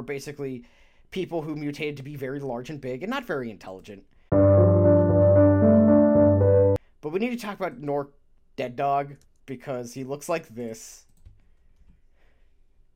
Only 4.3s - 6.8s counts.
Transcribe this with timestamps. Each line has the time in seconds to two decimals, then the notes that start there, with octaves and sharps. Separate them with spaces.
4.32 G2
4.57 F3
4.84 D4
5.09 G2
5.36 D4
5.62 A3
5.88 D4
6.15 G2
6.41 B4